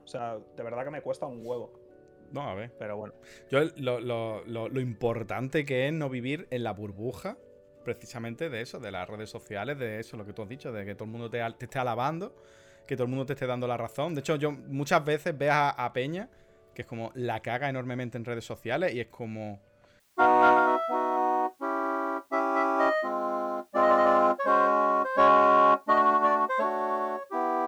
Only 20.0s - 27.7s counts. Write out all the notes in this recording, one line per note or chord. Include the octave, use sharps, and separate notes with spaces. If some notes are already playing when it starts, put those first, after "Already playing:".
B3 D#4 F#4 F5
F5
F5
E5
B3 D#4 F#4
C#4 E4 G4
C#4 E4 G4 E5
E5
D#5
G#3 C4 F4
G#3 C4 F4 D5
D#5
D5
D#5
D5
C#5
G#3 C#4 F#4 C5
C5
G#3 C#4 F#4 C#5
A3 D4 F#4 D#5
D5
C5
A3 D4 F#4 C#5
B3 E4 G4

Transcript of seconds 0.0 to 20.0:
O sea, de verdad que me cuesta un huevo. No, a ver. Pero bueno. Yo lo, lo- lo- lo importante que es no vivir en la burbuja, precisamente de eso, de las redes sociales, de eso, lo que tú has dicho, de que todo el mundo te, esté alabando, que todo el mundo te esté dando la razón. De hecho, yo muchas veces veo a, Peña, que es como la caga enormemente en redes sociales, y es como.